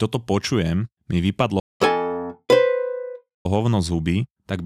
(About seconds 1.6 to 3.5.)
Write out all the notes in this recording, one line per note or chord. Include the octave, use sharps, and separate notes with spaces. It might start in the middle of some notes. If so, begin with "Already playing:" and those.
F2 A4 G#5
B4 C5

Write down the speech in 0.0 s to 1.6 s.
toto počujem, mi vypadlo